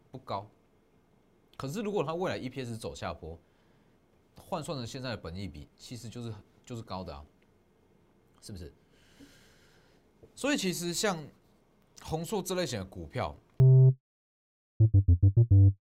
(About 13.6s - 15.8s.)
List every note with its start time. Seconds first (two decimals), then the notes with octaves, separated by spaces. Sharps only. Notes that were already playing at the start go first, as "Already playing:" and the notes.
Already playing: C3
14.80 A2
14.94 G2
15.08 F2
15.23 G2
15.37 A#2
15.51 G2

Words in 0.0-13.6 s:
不高。可是如果它未来 EPS 走下坡，换算成现在的本益比，其实就是就是高的啊，是不是？所以其实像红硕这类型的股票，